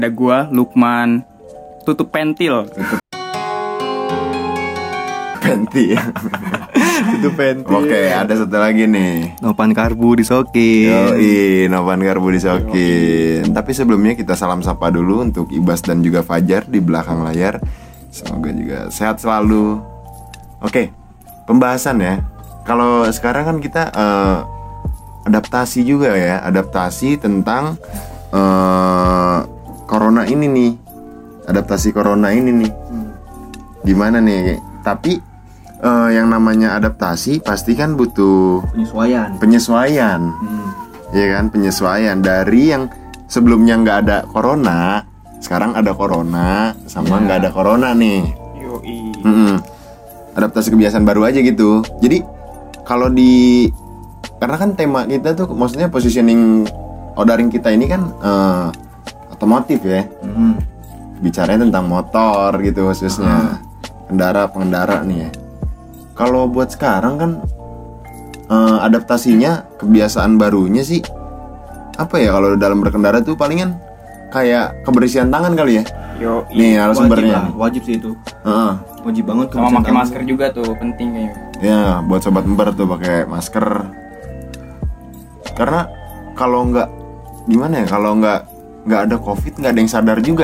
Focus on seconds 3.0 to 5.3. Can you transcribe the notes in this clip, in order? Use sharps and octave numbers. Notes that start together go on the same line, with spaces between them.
F#4
G#3
C4
F2
G#5
C#5
F#4
G5
G4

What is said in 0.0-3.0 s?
ada gua Lukman tutup pentil. Itu